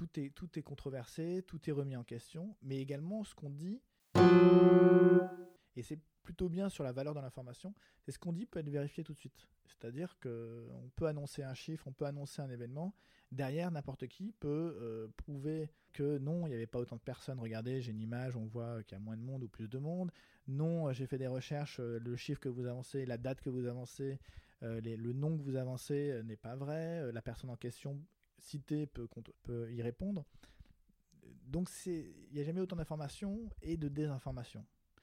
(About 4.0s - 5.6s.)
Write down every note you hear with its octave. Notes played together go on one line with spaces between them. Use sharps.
F3 F#3